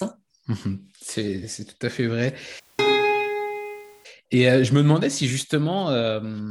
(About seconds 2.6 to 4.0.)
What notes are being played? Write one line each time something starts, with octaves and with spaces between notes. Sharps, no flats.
G#4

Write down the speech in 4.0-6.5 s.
Et je me demandais si justement,